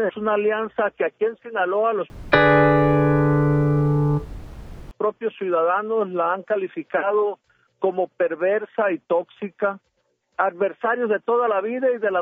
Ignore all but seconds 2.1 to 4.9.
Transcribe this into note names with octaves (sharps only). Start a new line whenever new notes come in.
D3 G#4 B4 D5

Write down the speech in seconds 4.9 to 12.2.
propios ciudadanos la han calificado como perversa y tóxica. Adversarios de toda la vida y de la